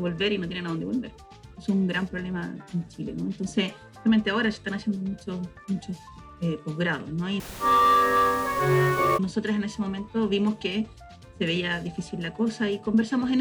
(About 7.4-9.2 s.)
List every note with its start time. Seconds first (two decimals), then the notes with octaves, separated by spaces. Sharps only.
7.61 G2 C4 C#5 A#5 D6
8.44 C#5
8.59 C#3 F#4
8.96 F2 C#5 C#6 D6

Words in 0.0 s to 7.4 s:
volver y no tienen a dónde volver. Es un gran problema en Chile, ¿no? Entonces, realmente ahora se están haciendo muchos, muchos eh, posgrados, ¿no? Y